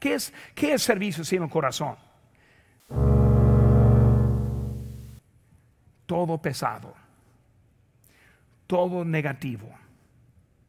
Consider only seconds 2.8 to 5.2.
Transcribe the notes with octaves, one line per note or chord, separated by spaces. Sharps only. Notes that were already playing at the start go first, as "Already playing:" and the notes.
C#2 A#2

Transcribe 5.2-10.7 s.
Todo pesado, todo negativo,